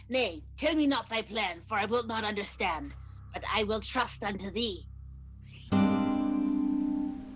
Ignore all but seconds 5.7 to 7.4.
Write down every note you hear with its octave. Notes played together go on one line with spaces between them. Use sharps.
G3 G#3 A#3 C4 D4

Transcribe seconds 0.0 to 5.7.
Nay, tell me not thy plan, for I will not understand, but I will trust unto thee.